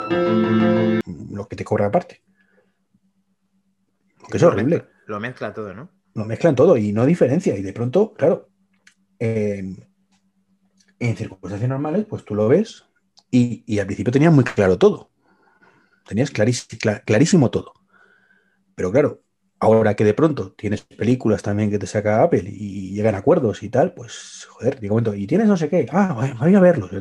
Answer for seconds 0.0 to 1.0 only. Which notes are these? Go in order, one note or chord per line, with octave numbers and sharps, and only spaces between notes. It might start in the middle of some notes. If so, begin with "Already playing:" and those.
Already playing: E6
F3
A2
A2
F3
A2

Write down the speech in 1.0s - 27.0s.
lo que te cobra aparte. Porque es Lo horrible. mezcla- Lo mezcla todo, ¿no? Lo mezclan todo y no diferencia. Y de pronto, claro, eh, en circunstancias normales, pues tú lo ves y, y al principio tenías muy claro todo. Tenías clarís- cla- clarísimo todo. Pero claro, ahora que de pronto tienes películas también que te saca Apple y llegan acuerdos y tal, pues joder, de momento, y tienes no sé qué, ah, voy- a verlos, de